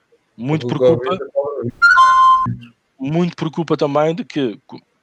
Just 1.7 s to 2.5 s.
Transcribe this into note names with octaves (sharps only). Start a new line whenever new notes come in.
F6
F#6
C6